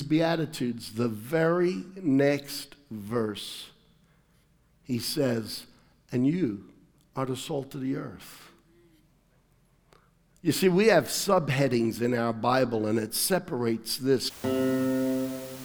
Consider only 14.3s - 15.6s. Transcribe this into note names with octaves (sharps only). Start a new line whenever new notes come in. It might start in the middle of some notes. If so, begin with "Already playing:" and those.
C3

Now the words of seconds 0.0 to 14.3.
Beatitudes, the very next verse, he says, And you are the salt of the earth. You see, we have subheadings in our Bible, and it separates this